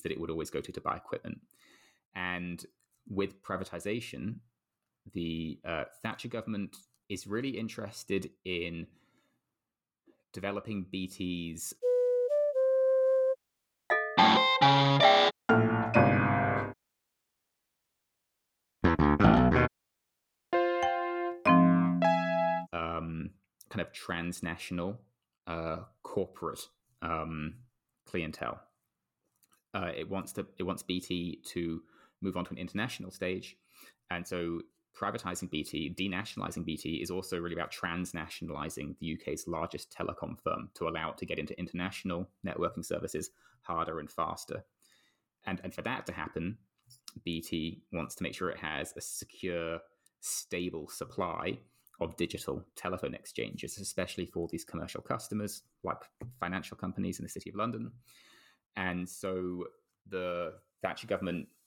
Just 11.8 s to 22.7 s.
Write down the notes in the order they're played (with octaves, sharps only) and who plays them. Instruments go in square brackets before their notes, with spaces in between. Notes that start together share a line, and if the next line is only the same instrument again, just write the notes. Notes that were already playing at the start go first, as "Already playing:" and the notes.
[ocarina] B4
D5
C5
[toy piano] A4 D#5 F5
[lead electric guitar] F#2 A2 [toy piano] G5 A5
[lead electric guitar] C5
[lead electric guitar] C#3 [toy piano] F5 G#5
[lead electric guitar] G#4 D5 [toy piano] E5 F5 G5
[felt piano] A#1 A2 A4 F6
G1 C2 G#2 D5 D#7
[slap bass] E2
D2
A1 G2
B1
D#2 B2
[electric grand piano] F4 C5
[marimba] G5
[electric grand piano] G#2 [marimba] F3 C4 D#5
[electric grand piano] E5 G#5